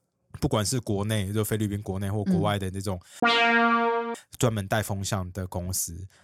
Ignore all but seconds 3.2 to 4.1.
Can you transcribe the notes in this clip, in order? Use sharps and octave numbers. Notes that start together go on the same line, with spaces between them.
A#3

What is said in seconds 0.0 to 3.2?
不管是国内就菲律宾国内或国外的那种